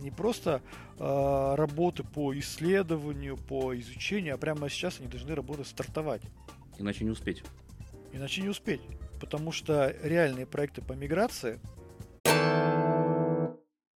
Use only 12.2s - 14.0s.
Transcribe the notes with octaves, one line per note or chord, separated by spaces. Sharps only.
E2 D#3 E3 A4 A5